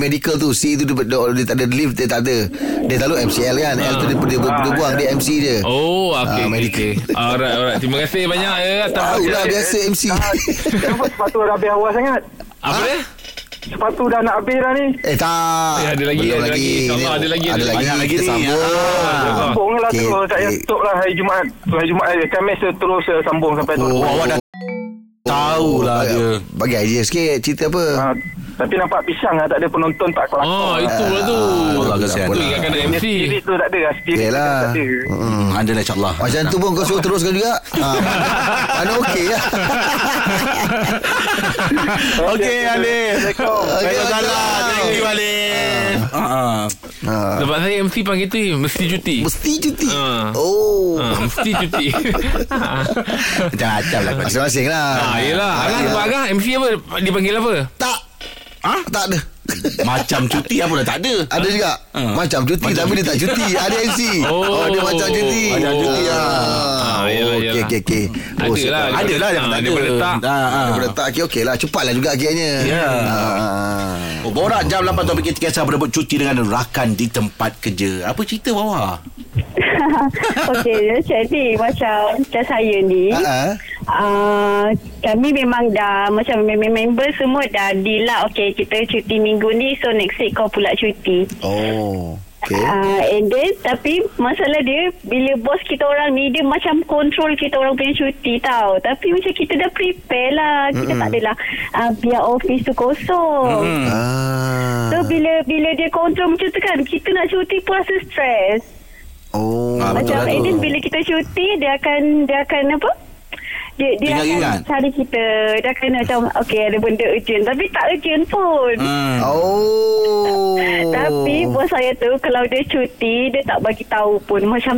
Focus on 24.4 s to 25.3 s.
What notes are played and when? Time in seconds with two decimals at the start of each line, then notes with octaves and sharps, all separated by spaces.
24.54 F#3
24.61 B4
24.68 A3